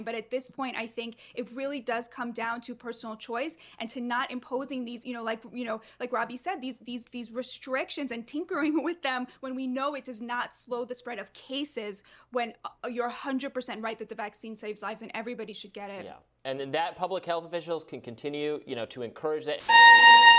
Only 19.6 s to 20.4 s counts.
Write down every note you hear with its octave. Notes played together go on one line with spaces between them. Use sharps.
A#5
A#5